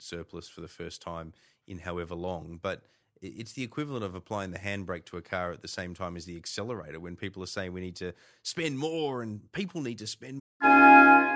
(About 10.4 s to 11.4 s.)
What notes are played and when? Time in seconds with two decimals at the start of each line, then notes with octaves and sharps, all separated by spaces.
10.63 D#2 C#4 F4 G#5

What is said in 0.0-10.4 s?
surplus for the first time in however long, but– it's the equivalent of applying the handbrake to a car at the same time as the accelerator when people are saying we need to spend more and people need to spend